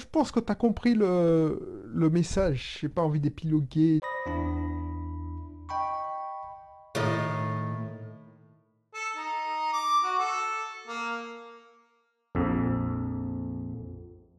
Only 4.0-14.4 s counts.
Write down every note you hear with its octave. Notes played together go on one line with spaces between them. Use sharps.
C5 D5 B5 D#6 A#6
E2 D4 E4 B5
D#5 G5 B5 C#6
A2 D#3 D#5
A4
D#4
D6
F#4
A4
A#3
A#1 F2